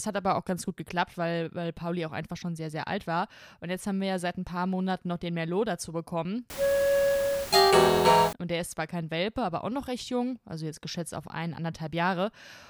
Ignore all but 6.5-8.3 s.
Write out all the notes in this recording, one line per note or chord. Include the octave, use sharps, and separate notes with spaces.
C#5
G4 D#5 F5 G#5
E2 G#2 F#4
G#2 E3 A#5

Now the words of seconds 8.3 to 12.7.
Und der ist zwar kein Welpe, aber auch noch recht jung, also jetzt geschätzt auf ein, anderthalb Jahre.